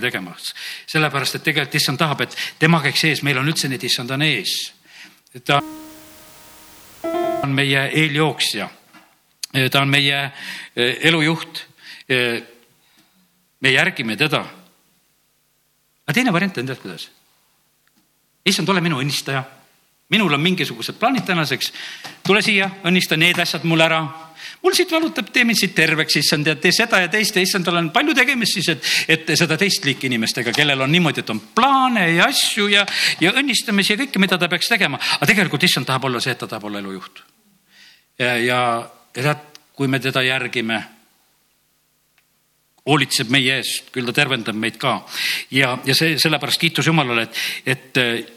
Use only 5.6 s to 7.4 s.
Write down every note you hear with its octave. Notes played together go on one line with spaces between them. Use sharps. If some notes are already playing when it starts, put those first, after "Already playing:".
Already playing: D#4
E4
F4
E4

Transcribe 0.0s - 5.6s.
tegemas. sellepärast, et tegelikult issand tahab, et tema käiks ees, meil on üldse need issand on ees. ta